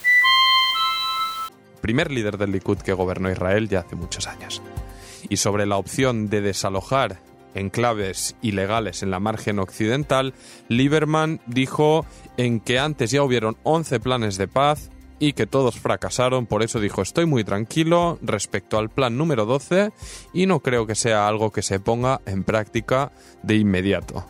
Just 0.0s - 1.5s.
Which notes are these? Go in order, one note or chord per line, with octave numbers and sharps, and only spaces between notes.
B6
C6
E6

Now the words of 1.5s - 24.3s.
primer líder del Likud que gobernó Israel ya hace muchos años. Y sobre la opción de desalojar enclaves ilegales en la margen occidental, Lieberman dijo en que antes ya hubieron 11 planes de paz y que todos fracasaron, por eso dijo estoy muy tranquilo respecto al plan número 12 y no creo que sea algo que se ponga en práctica de inmediato.